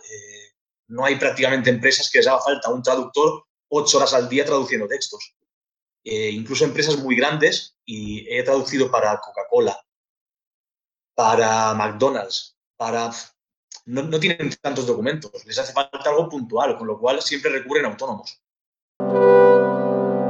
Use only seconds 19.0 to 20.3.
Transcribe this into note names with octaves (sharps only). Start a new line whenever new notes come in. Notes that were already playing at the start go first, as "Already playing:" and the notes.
Already playing: C3 G3 B3
G4 B4